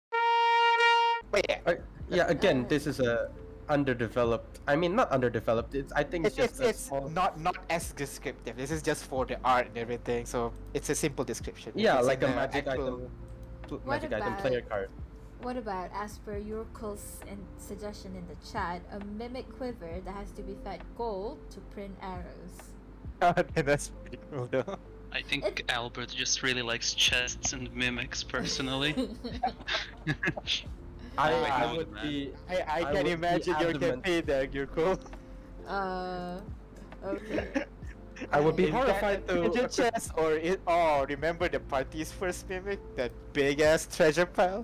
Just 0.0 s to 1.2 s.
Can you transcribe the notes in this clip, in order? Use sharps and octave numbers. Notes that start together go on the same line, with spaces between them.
A#4
A#4